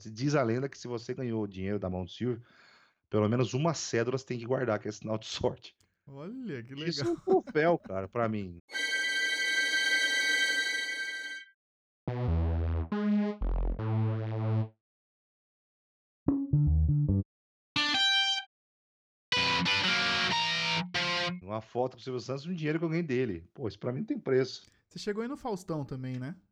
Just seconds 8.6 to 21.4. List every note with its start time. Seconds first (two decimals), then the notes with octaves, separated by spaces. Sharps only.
8.74 G6 B6 C#7
12.08 B2
12.28 E2
12.92 G#3
13.41 F1
13.79 A2
16.28 C#4
16.53 D3
16.66 D#2
16.89 D3
17.09 G2
17.77 D4
17.95 G5
19.33 F2 B4
19.66 D4 B4
19.84 F#3 A#3
20.31 E3 A#5
20.95 F3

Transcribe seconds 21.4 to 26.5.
Uma foto com o Silvio Santos e um dinheiro que eu ganhei dele. Pô, isso pra mim não tem preço. Você chegou aí no Faustão também, né?